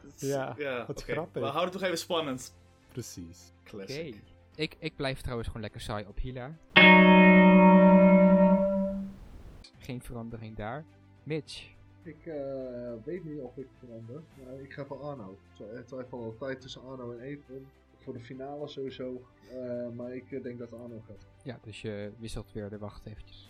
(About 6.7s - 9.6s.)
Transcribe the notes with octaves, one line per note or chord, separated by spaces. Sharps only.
F#3 G3 D#4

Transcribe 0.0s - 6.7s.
Ja, ja wat grappig. We houden het toch even spannend. Precies. Classic. Ik, ik blijf trouwens gewoon lekker saai op Hila.